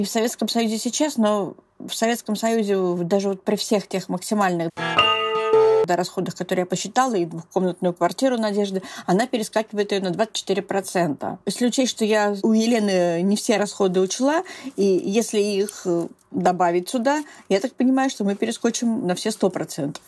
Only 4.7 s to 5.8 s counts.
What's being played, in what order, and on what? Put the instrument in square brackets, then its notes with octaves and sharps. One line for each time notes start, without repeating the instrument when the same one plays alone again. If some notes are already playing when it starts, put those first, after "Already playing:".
[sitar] B2 E3 A#3
[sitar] A3 [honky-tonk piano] D#6 F7
[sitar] A3
[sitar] C3 [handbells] A4